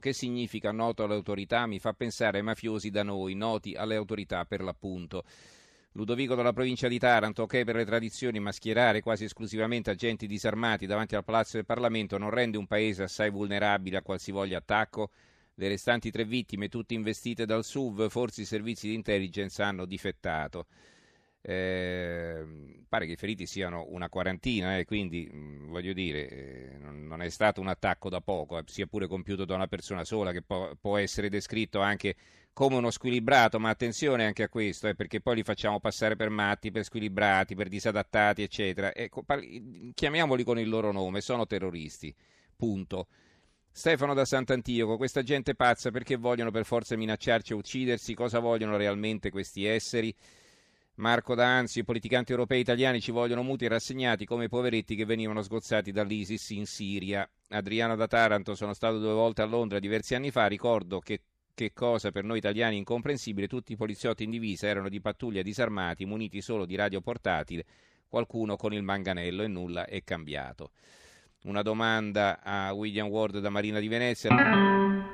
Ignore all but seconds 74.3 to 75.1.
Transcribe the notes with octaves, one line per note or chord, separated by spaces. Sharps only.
B2
C#4
A3
G3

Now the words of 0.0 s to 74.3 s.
Che significa noto alle autorità? Mi fa pensare ai mafiosi da noi, noti alle autorità per l'appunto. Ludovico dalla provincia di Taranto, ok per le tradizioni, ma schierare quasi esclusivamente agenti disarmati davanti al Palazzo del Parlamento non rende un paese assai vulnerabile a qualsivoglia attacco? Le restanti tre vittime, tutte investite dal SUV, forse i servizi di intelligence hanno difettato. Eh, pare che i feriti siano una quarantina, eh, quindi mh, mm, voglio dire, eh, non, è stato un attacco da poco, eh, sia pure compiuto da una persona sola, che po- può essere descritto anche come uno squilibrato, ma attenzione anche a questo, eh, perché poi li facciamo passare per matti, per squilibrati, per disadattati, eccetera. Ecco, parli, chiamiamoli con il loro nome, sono terroristi, punto. Stefano da Sant'Antioco, questa gente pazza perché vogliono per forza minacciarci e uccidersi? Cosa vogliono realmente questi esseri? Marco D'Anzi, i politicanti europei italiani ci vogliono muti e rassegnati come i poveretti che venivano sgozzati dall'ISIS in Siria. Adriano da Taranto, sono stato due volte a Londra diversi anni fa, ricordo che che cosa per noi italiani incomprensibile, tutti i poliziotti in divisa erano di pattuglia disarmati, muniti solo di radio portatile, qualcuno con il manganello e nulla è cambiato. Una domanda a William Ward da Marina di Venezia.